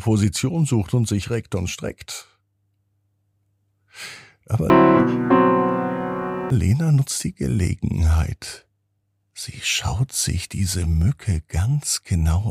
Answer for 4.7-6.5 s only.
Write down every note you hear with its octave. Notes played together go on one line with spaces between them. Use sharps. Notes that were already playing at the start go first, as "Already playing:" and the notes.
Already playing: D3 F#3 C4 E4
B2
F#3 C4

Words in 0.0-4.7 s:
Position sucht und sich reckt und streckt. Aber